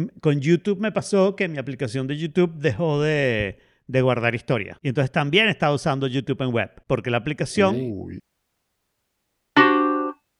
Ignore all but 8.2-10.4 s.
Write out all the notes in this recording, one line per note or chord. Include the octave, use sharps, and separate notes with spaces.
D4 F#4 G4 C5